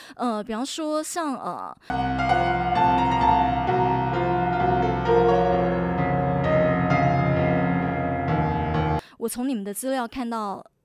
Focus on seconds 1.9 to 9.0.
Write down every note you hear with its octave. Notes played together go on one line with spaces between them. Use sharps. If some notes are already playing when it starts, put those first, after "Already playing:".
Already playing: C2 F#5
F5
F3 F#5
C2 A5
A#5
A#5
C2 A5
C2 F#4
F3 F4
F4
C2 F#4
A4
F3 A#4
C#5
F1
C#3
F1 D#5
C#3 F5
F1
F1
D#2
D#2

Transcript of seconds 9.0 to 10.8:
我从你们的资料看到。